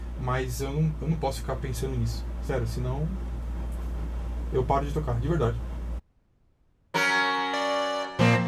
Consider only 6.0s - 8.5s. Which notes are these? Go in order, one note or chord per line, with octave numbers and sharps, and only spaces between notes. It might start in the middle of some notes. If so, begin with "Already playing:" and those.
F#3 C#4 A#4
D5
A#2 F3 A#3 C4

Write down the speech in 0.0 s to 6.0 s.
Mas eu não, eu não posso ficar pensando nisso. Sério, senão eu paro de tocar, de verdade.